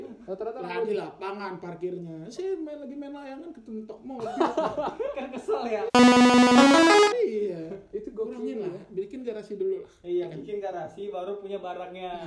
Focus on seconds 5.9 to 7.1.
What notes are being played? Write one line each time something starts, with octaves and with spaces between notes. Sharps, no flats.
B3
C#4
E4
G#4